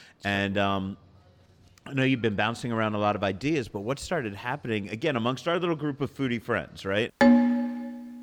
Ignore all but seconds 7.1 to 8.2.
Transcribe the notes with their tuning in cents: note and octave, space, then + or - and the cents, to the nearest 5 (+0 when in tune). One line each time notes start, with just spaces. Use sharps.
B3 -35 D#4 -40 C#5 +0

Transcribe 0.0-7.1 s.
And um, I know you've been bouncing around a lot of ideas, but what started happening again amongst our little group of foodie friends, right?